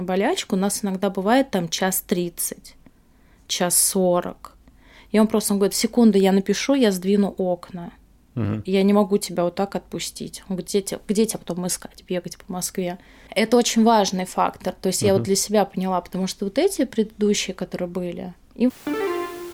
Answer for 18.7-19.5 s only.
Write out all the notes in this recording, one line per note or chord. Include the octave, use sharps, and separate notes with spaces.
D4
A4
G4
F4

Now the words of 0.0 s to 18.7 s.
болячку, у нас иногда бывает там час тридцать, час сорок. И он просто он говорит, секунду, я напишу, я сдвину окна. Угу. Я не могу тебя вот так отпустить. Он говорит, где, тебя- где тебя потом искать, бегать по Москве? Это очень важный фактор. То есть я вот для себя поняла, потому что вот эти предыдущие, которые были, им